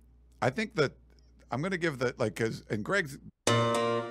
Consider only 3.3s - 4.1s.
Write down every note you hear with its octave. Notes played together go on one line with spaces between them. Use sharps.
A#2
A#3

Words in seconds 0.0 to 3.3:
I think that I'm going to give the like because and Greg's